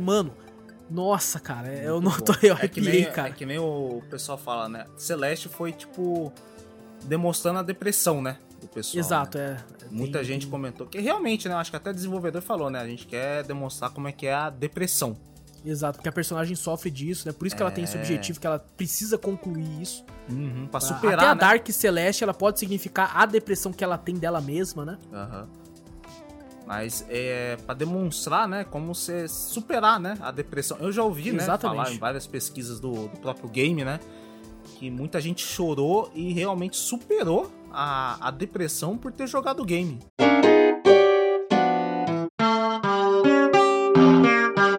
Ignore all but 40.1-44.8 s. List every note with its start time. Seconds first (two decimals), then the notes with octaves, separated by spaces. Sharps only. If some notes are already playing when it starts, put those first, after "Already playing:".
40.19 C#4 D4 A#4 E5 F5
40.42 B3 D#4 F4 G#4
40.85 F#4 G4 B4 C#5 D5
41.50 F3 B3 D4 F#4
42.07 E3
42.39 A3
42.83 G3
43.24 C#4
43.53 G4
43.95 E2
44.24 A#3
44.57 G3